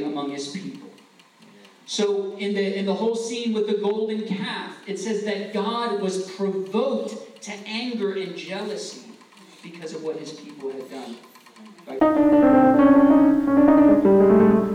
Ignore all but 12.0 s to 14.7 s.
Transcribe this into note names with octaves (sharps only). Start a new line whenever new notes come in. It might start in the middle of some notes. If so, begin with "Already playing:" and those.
D#4
D4
D4
C4
C4
C4
D4
C#4
D4
D#4
C#4
D4
D#4
D4
G#3
G3
G#3
A3
A3
A3